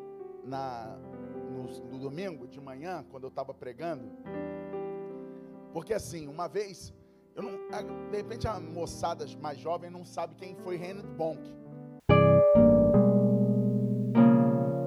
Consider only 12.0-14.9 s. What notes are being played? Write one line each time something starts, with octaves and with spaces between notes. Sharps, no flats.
G2 C3 E3 G#4 D5
A1 G2 A#3
B2 G3 G#3
C#3 F3 A#3